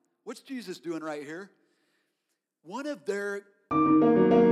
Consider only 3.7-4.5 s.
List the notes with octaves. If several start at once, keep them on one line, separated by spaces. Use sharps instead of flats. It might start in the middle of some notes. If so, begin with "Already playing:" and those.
D#3 D6
D#3
A#3
F#3
A#3